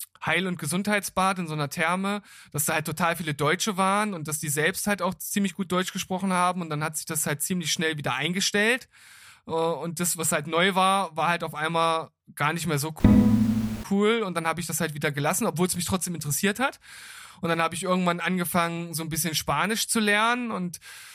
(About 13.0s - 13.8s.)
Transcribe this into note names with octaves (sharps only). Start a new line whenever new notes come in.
A2 G#3 A3 B3